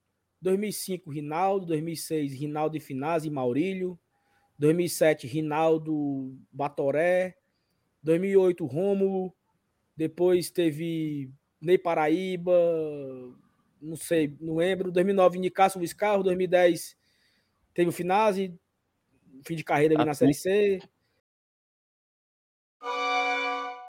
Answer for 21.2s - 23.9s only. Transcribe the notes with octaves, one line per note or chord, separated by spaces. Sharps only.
C#4 B4 F#5 D6